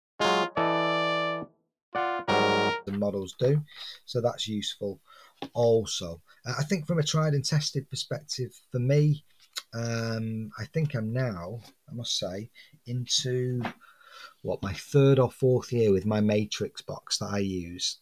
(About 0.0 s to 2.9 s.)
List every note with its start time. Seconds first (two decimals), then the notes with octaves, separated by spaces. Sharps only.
0.20 F#3 G#3 F4
0.57 E3 A4 D5 D#5
1.95 F4 D5 F#5
2.28 G#2 F#3 G3 A#4